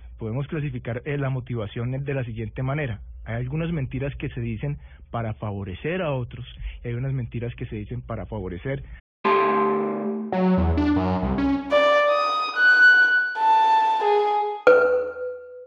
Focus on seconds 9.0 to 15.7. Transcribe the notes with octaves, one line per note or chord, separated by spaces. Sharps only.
D2 A3 G4 C6
F#3
E2
D4
F#2
C2
C#4
D5
D#6
F#6
A5
G#4
B4